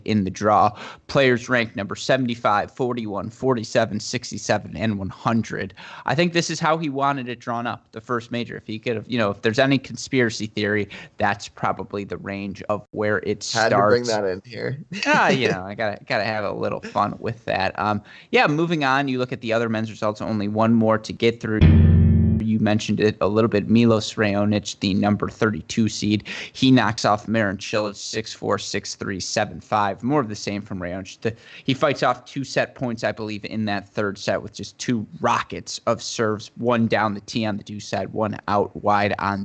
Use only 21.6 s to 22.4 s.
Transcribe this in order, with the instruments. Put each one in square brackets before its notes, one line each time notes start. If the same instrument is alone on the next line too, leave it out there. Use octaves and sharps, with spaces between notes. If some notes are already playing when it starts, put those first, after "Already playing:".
[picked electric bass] F1 D#3 [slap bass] A2 F3 G3